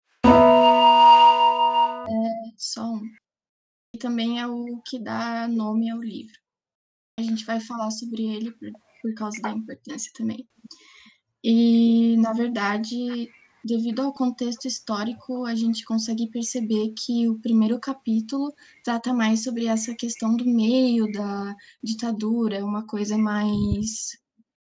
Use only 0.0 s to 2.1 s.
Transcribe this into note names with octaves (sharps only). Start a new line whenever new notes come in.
B3 E5 A#5